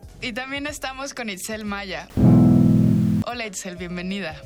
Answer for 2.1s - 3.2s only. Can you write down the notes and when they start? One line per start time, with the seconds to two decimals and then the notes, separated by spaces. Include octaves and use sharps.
2.17 B1 G#2 B2 E3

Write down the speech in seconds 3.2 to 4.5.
Hola, Itzel, bienvenida.